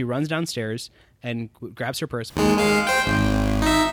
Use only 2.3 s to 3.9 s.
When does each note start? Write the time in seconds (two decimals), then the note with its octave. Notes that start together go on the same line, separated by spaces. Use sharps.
2.36 D#2 G#3
2.57 G#3 F5
2.87 C5 G5
3.07 G#1
3.62 D#4 E5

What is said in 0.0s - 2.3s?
runs downstairs and grabs her purse,